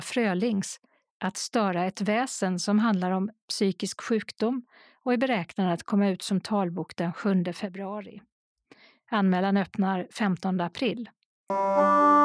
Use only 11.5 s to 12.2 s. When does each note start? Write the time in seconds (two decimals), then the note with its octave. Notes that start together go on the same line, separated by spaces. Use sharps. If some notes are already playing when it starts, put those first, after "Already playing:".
Already playing: G3
11.77 D4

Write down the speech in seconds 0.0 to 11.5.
Frölings att störa ett väsen som handlar om psykisk sjukdom och är beräknad att komma ut som talbok den 7 februari. Anmälan öppnar 15 april.